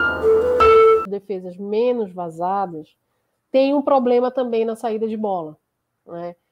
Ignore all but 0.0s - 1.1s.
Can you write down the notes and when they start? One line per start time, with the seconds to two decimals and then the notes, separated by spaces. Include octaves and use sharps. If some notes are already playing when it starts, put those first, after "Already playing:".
Already playing: F6
0.23 A4
0.42 B4
0.60 A4 E6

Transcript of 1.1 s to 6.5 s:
defesas menos vazadas, tem um problema também na saída de bola, né?